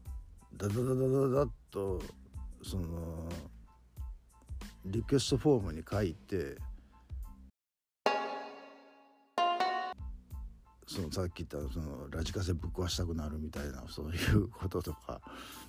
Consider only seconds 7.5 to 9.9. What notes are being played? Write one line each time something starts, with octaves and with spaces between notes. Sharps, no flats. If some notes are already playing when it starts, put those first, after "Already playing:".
C#4
F4
F#4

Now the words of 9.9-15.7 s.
そのさっき言ったそのラジカセぶっ壊したくなるみたいなそういうこととか、